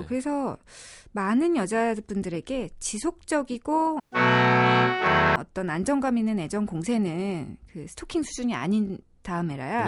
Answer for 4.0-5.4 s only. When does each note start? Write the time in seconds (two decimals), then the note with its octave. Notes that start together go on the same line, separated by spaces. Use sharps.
4.14 B2 F#3 A3 F#4
5.00 E2 D#3 F#3 A3